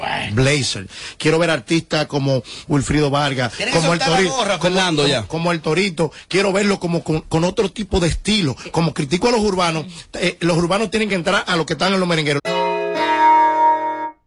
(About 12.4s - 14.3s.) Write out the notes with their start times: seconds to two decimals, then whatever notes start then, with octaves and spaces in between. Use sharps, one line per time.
12.45 F3 G#4 E5
12.95 A#2 D#4